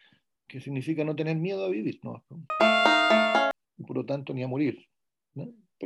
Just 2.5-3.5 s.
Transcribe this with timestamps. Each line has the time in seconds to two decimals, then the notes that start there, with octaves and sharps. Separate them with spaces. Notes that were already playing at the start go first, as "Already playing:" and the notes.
Already playing: D#5
2.61 A3 F5
2.85 D#4
3.10 A3
3.35 C#4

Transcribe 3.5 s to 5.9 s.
Y por lo tanto ni a morir. ¿no?